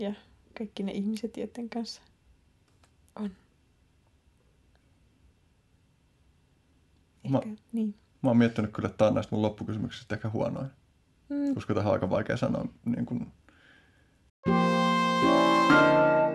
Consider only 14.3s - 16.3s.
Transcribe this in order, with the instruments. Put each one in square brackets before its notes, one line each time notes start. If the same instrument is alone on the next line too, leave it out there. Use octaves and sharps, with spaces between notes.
[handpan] F3 A#3 G4 [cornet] C5
[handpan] C#4 E4 G4 [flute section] D5 C#6
[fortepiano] D3 F6 [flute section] A#4 D#5 A5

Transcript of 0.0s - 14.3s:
ja kaikki ne ihmiset, joiden kanssa Mä- Ehkä, niin. Mä oon miettinyt kyllä, että tää on näistä mun loppukysymyksistä ehkä huonoin. Mm, Koska tähän on aika vaikea sanoa, niin kun,